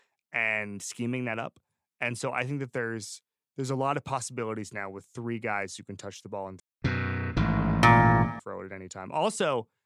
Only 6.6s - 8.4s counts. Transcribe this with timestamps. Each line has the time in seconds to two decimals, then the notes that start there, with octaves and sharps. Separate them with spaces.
6.84 F#2 B2
7.37 A1 G#2 D#3
7.83 A#2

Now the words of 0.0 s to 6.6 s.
and scheming that up. And so I think that there's there's a lot of possibilities now with three guys who can touch the ball and